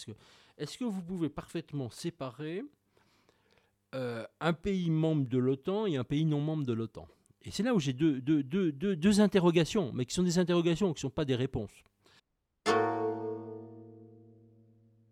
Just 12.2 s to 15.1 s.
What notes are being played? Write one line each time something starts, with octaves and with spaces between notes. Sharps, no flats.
A2 A#3 F#4 A4 F5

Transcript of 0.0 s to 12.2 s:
que est-ce que vous pouvez parfaitement séparer euh, un pays membre de l'OTAN et un pays non membre de l'OTAN? Et c'est là où j'ai deux, interrogations, mais qui sont des interrogations, qui ne sont pas des réponses.